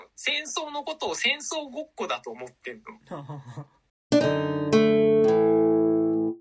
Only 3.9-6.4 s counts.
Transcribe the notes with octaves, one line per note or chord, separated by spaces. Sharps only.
D4
F#2 D3 D#4
A3
A2 E3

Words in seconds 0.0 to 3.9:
戦争のことを戦争ごっこだと思ってんの。